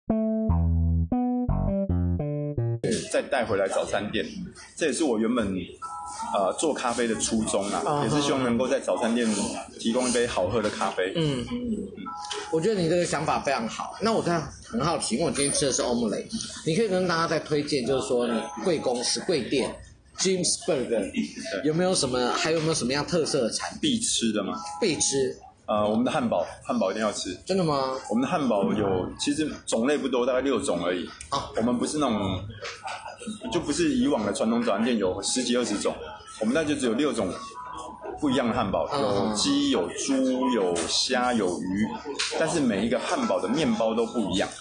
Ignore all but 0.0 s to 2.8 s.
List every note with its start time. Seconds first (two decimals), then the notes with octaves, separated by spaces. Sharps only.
0.10 A3
0.49 E2
1.12 B3
1.48 F#1
1.68 G3
1.89 F2
2.19 D3
2.58 A#2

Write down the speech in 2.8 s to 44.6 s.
再带回来早餐店。这也是我原本呃做咖啡的初衷啊，也是希望能够在早餐店提供一杯好喝的咖啡。嗯嗯，我觉得你这个想法非常好。那我看很好奇，因为我今天吃的是欧姆雷，你可以跟大家再推荐，就是说你贵公司贵店。Jamesburg 有没有什么？还有没有什么样特色的产品必吃的吗？必吃。呃，我们的汉堡，汉堡一定要吃。真的吗？我们的汉堡有，其实种类不多，大概六种而已。啊，我们不是那种，就不是以往的传统早餐店有十几二十种，我们那就只有六种不一样的汉堡，有鸡、有猪、有虾、有鱼，但是每一个汉堡的面包都不一样。